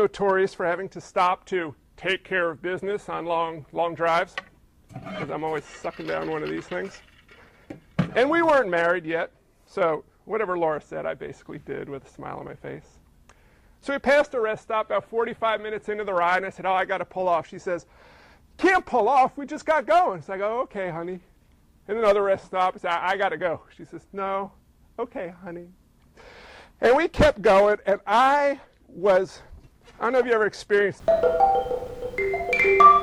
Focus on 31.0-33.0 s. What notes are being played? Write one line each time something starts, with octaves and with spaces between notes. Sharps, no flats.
E5
B4
G5
B4
B4
B4
B4
G4 C7
F5
B4 D7
G4 C7
F5 D6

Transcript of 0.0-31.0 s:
notorious for having to stop to take care of business on long, long drives because I'm always sucking down one of these things. And we weren't married yet, so whatever Laura said, I basically did with a smile on my face. So we passed a rest stop about 45 minutes into the ride, and I said, Oh, I got to pull off. She says, Can't pull off. We just got going. So I go, Okay, honey. And another rest stop. I said, I, I got to go. She says, No. Okay, honey. And we kept going, and I was, I don't know if you ever experienced